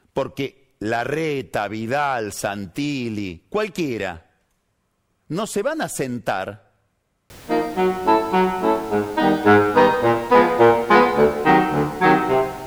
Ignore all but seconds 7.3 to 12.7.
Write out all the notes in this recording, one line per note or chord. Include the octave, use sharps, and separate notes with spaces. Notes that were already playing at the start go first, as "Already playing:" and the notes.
F3 A#3 D#4
F#3
A3 C#4 E4 A4
F#3
A3 C#4 E4 A4
G#2
D#3 G3 B3 D#4
G#2
D#3 G3 B3 D#4
A#2
F3 G#3 B3
A#2
F3 G#3 B3
D2
C3 D#3 F#3
D2
C3 D#3 F#3
C3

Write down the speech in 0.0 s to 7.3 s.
Porque Larreta, Vidal, Santilli, cualquiera, no se van a sentar